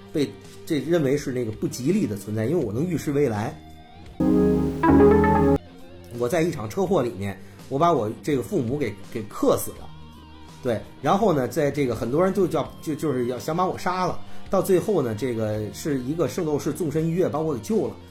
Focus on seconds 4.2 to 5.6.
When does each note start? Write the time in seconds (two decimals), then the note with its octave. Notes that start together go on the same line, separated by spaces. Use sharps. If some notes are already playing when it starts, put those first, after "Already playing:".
Already playing: D#2 D#3 F#3 C4 D#4 G#4
4.83 E4
4.88 E2 D#3 G#3 C#4 F#4
5.00 G#4
5.11 A4
5.24 A4
5.35 G#4